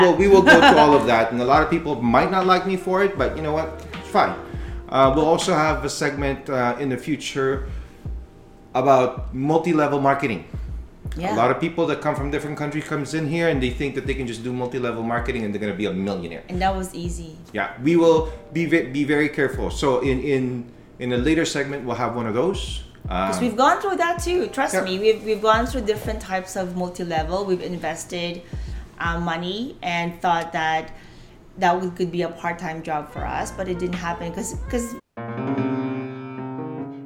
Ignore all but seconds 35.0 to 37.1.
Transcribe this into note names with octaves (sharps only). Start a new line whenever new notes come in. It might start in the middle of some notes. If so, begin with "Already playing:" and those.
A#2
A#2
C3
C#3
C3
C3
D#3
C#3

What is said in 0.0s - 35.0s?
will we will go to all of that, and a lot of people might not like me for it, but you know what? It's fine. Uh, we'll also have a segment uh, in the future about multi-level marketing. yeah. A lot of people that come from different countries comes in here and they think that they can just do multi-level marketing and they're gonna be a millionaire. and that was easy. Yeah, we will be ve- be very careful. So in in in a later segment, we'll have one of those. Because Um, we've gone through that too. Trust Yeah. me, we've, we've gone through different types of multi-level. We've invested uh, money and thought that that would, could be a part-time job for us, but it didn't happen because because